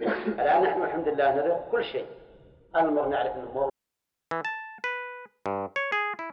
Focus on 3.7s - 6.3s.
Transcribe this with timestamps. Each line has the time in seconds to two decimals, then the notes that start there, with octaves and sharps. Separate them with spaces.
4.31 E3
4.45 A5
4.84 B4
5.46 G2
5.76 C#5
5.92 G#4
6.19 E4